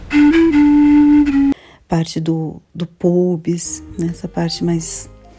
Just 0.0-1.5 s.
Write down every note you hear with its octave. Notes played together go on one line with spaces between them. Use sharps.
D4
E4
D4
D4
C#4